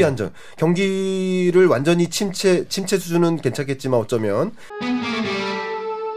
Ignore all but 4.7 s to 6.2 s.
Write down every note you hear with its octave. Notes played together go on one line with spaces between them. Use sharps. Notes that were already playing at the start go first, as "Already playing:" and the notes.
Already playing: G#4
B3
A#3
A3
G3
A4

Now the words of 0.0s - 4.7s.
안정. 경기를 완전히 침체 침체 수준은 괜찮겠지만 어쩌면